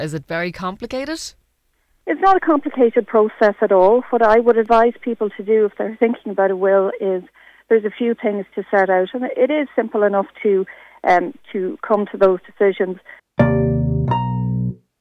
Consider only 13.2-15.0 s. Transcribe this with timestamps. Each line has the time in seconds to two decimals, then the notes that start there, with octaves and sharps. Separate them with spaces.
13.39 D#2 C3 A#3 D5
14.08 B1 A#5